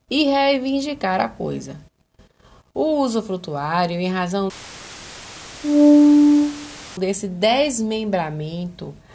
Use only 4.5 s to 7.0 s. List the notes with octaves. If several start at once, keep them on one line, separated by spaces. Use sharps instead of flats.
D4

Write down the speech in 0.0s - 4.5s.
e reivindicar a coisa. O usufrutuário, em razão